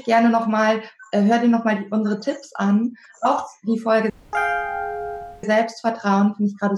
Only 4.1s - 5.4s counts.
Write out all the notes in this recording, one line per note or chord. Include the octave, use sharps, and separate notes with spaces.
G#4 F5 G5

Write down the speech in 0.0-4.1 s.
gerne nochmal äh, hör dir nochmal unsere Tipps an. Auch die Folge